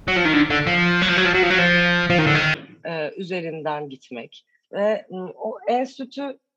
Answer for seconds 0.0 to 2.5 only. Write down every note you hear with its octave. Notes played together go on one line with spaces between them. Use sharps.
F#3
F3
D#3
D3
D3
F3
F#3
F3
F#3
F3
F#3
F3
F#3
F3
F3
D#3
D3
D#3